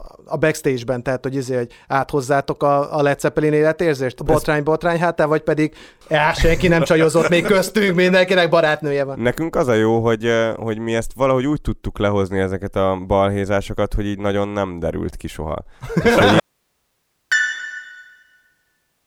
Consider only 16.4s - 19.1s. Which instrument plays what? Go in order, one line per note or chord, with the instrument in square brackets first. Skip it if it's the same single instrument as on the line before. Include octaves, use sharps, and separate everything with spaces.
[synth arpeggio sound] F#6 A6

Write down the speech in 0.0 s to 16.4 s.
a backstage-ben, tehát hogy, izé, hogy áthozzátok a, a Led Zeppelin életérzést, a botrány, botrány hátán, vagy pedig á, senki nem csajozott még köztünk, mindenkinek barátnője van. Nekünk az a jó, hogy, hogy mi ezt valahogy úgy tudtuk lehozni ezeket a balhézásokat, hogy így nagyon nem derült ki soha.